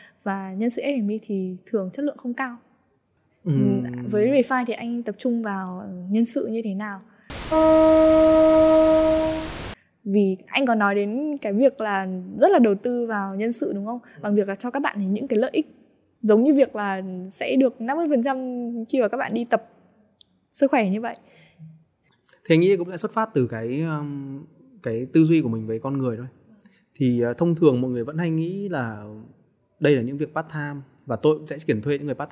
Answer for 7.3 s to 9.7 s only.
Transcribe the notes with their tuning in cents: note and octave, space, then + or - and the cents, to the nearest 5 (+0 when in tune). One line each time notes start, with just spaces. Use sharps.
D#4 +30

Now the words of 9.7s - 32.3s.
Vì anh có nói đến cái việc là rất là đầu tư vào nhân sự đúng không? Bằng việc là cho các bạn những cái lợi ích giống như việc là sẽ được 50% khi mà các bạn đi tập sức khỏe như vậy. Thì anh nghĩ cũng sẽ xuất phát từ cái um, cái tư duy của mình với con người thôi. Thì uh, thông thường mọi người vẫn hay nghĩ là đây là những việc part time và tôi cũng sẽ tuyển thuê những người part